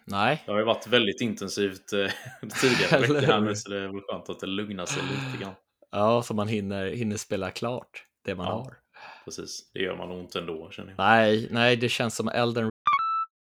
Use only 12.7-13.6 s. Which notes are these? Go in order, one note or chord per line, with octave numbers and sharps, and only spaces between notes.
D6
C#6
E6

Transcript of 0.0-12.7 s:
nej. Det har ju varit väldigt intensivt tidigare veckor här nu så det är väl skönt att det lugnar sig lite grann. Ja, så man hinner, hinner spela klart det man Ja. har. Precis, det gör man inte ändå känner jag. Nej, nej, det känns som Elden